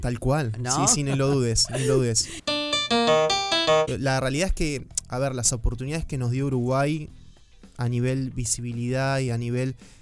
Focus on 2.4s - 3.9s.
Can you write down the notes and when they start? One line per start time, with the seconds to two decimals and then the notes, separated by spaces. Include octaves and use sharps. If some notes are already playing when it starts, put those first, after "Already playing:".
2.48 D4
2.73 D5
2.91 A#3
3.07 D#3
3.30 G4
3.52 E4
3.68 D#3